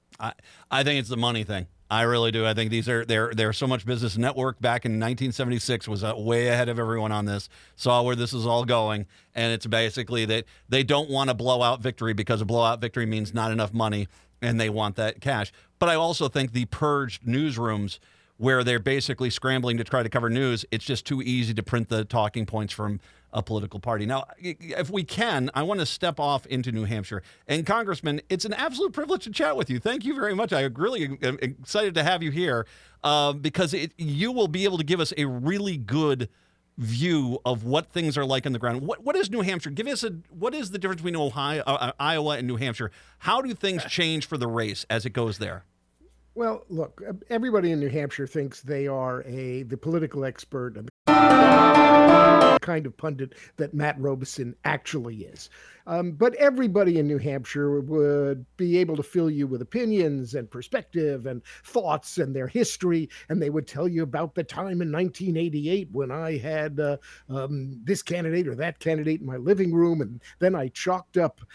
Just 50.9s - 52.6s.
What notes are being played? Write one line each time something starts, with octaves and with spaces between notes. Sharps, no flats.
A2 D4
C4
F3 A3
D4
A2 D4
F3 A3 E4
C4